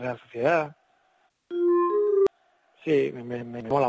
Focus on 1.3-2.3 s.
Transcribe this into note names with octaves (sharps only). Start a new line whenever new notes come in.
F4
C6
G#4
G4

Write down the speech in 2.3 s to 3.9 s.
Sí, me, me, me mola